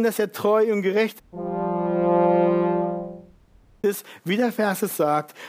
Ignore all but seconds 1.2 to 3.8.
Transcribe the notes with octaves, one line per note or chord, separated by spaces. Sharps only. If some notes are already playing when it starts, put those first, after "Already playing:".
F3 G3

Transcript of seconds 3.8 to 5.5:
ist, wie der Vers es sagt,